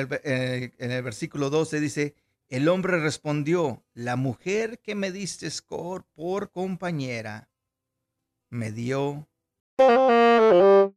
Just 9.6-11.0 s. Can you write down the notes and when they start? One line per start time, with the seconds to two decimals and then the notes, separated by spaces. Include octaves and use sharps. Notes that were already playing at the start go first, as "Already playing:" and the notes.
9.80 C4
9.89 A#3
9.96 C4
10.09 A#3
10.39 A3
10.51 F3
10.61 G3